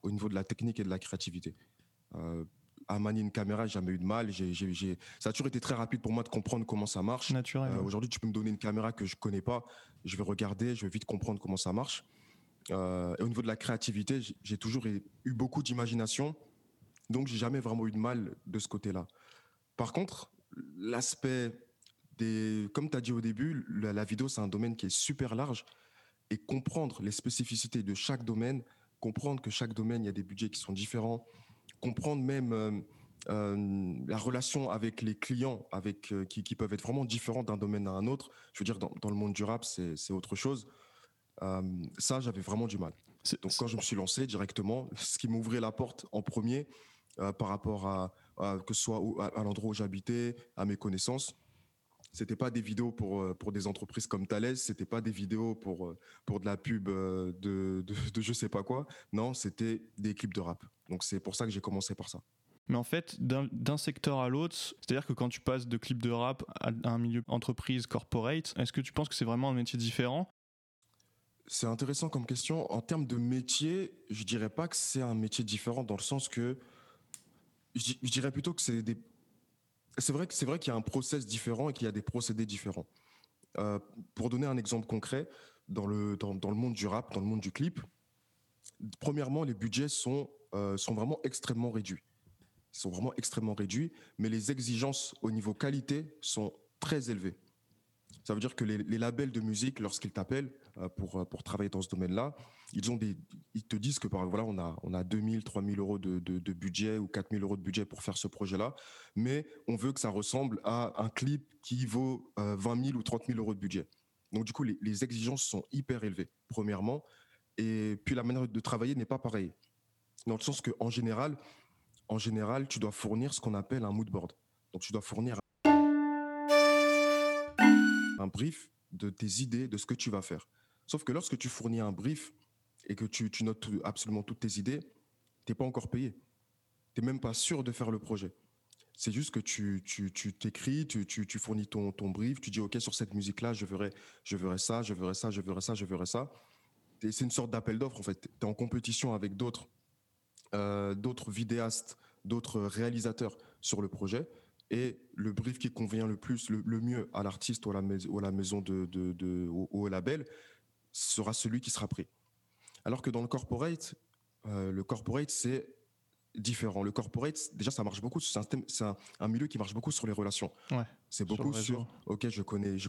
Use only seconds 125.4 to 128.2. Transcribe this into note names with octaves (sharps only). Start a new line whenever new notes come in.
D4 D#5 G#5 A5
D5
A3 C4 D4 F#6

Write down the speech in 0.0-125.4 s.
au niveau de la technique et de la créativité. Euh, à manier une caméra, j'ai jamais eu de mal. J'ai, j'ai, ça a toujours été très rapide pour moi de comprendre comment ça marche. Naturel. Euh, aujourd'hui, tu peux me donner une caméra que je connais pas, je vais regarder, je vais vite comprendre comment ça marche. Euh, et au niveau de la créativité, j'ai toujours eu beaucoup d'imagination, donc j'ai jamais vraiment eu de mal de ce côté-là. Par contre, l'aspect comme tu as dit au début, la, vidéo, c'est un domaine qui est super large. Et comprendre les spécificités de chaque domaine, comprendre que chaque domaine, il y a des budgets qui sont différents, comprendre même euh, euh, la relation avec les clients, avec, euh, qui, peuvent être vraiment différents d'un domaine à un autre. Je veux dire, dans, le monde du rap, c'est autre chose. ça, j'avais vraiment du mal. Donc, quand je me suis lancé directement, ce qui m'ouvrait la porte en premier par rapport à, que ce soit à l'endroit où j'habitais, à mes connaissances, C'était pas des vidéos pour, euh, pour des entreprises comme Thales, c'était pas des vidéos pour, euh, pour de la pub euh, de, de, de je sais pas quoi. Non, c'était des clips de rap. Donc c'est pour ça que j'ai commencé par ça. Mais en fait, d'un secteur à l'autre, c'est-à-dire que quand tu passes de clips de rap à un milieu entreprise, corporate, est-ce que tu penses que c'est vraiment un métier différent? C'est intéressant comme question. En termes de métier, je dirais pas que c'est un métier différent dans le sens que je, dirais plutôt que c'est des. C'est vrai qu'il y a un process différent et qu'il y a des procédés différents. Euh, pour donner un exemple concret, dans le, monde du rap, dans le monde du clip, premièrement, les budgets sont, euh, sont vraiment extrêmement réduits sont vraiment extrêmement réduits, mais les exigences au niveau qualité sont très élevées. Ça veut dire que les, labels de musique, lorsqu'ils t'appellent euh, pour, euh, pour travailler dans ce domaine-là, ils, ils te disent que voilà, on a, on a 2000, 3000 euros de, de, budget ou 4000 euros de budget pour faire ce projet-là, mais on veut que ça ressemble à un clip qui vaut 20 euh, 000 ou 30 000 euros de budget. Donc du coup, les, exigences sont hyper élevées, premièrement, et puis la manière de travailler n'est pas pareille. Dans le sens qu'en général, en général, tu dois fournir ce qu'on appelle un mood board. Donc, tu dois fournir